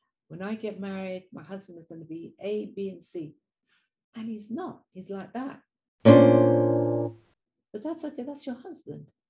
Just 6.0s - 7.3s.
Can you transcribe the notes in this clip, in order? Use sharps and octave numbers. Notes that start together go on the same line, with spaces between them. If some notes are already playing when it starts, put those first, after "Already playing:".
A#2 C#4 D4 F#4 C5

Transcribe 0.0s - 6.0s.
When I get married, my husband is going to be A, B, and C. And he's not. He's like that.